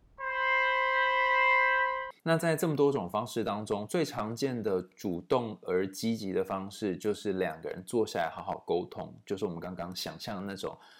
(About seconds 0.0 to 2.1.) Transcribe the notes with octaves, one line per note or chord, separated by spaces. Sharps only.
C5 B5